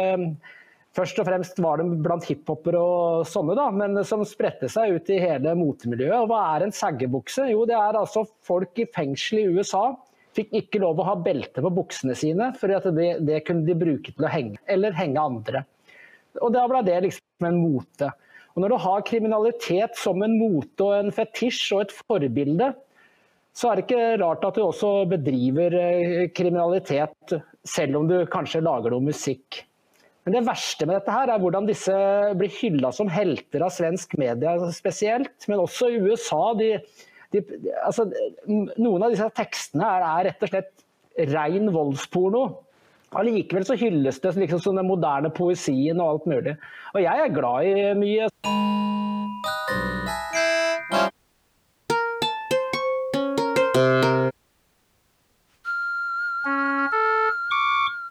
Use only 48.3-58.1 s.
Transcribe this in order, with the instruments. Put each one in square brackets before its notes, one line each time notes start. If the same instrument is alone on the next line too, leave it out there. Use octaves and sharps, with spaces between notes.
[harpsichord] D#3 G#3 [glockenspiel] B5 D#7 F7
[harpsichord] D#5 G5 [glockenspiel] D#6 F#6
[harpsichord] B1 G2 C5 [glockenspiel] A6 A#6
[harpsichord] E5 G#5 A5
[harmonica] E4 [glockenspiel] G6 C7 D7
[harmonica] F3 C#4 E4 [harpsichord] G3 D#4 [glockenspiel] G7
[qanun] A#4
A5
C5
C#6
C#4
A#4
C5
C3
A#4
[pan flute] F6
[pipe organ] C#4
A4
C#6 D6